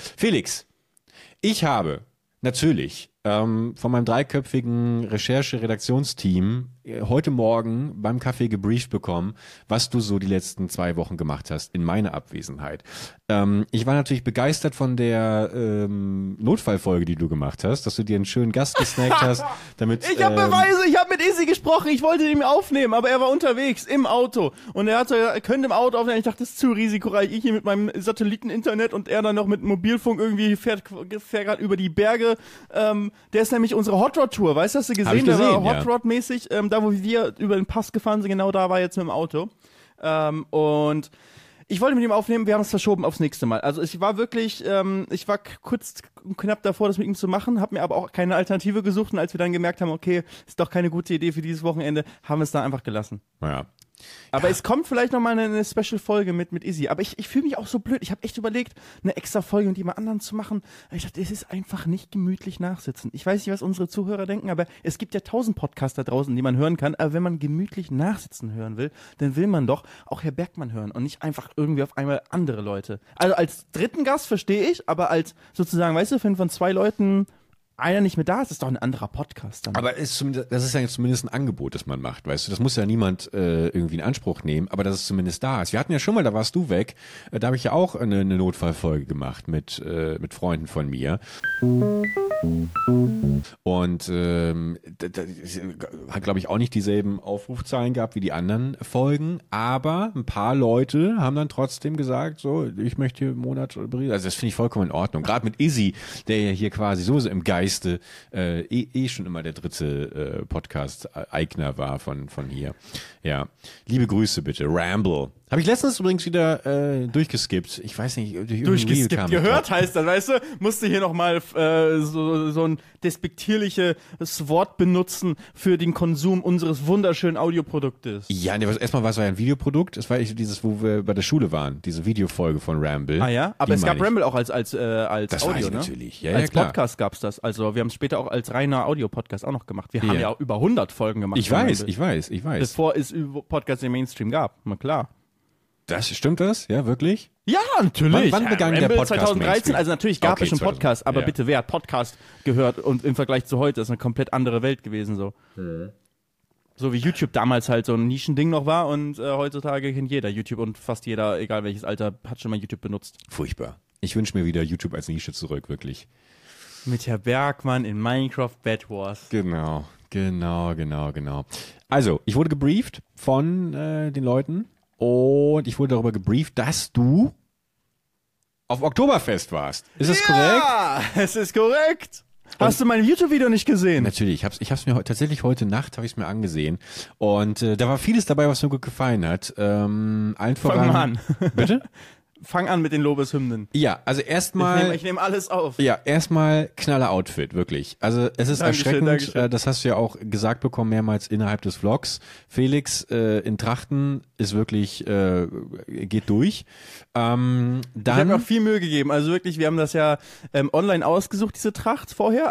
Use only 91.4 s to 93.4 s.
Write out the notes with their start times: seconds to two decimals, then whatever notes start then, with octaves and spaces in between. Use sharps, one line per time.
91.44 G6
91.62 B2
91.81 G#3
92.04 B6
92.17 G4
92.31 D#5
92.43 E2
92.76 E6
92.87 B2
93.07 A3
93.23 C#2